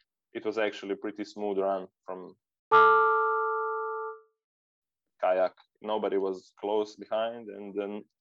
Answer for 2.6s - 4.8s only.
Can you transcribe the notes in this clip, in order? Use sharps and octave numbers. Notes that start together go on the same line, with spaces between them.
A4 A5 D6 E6 F6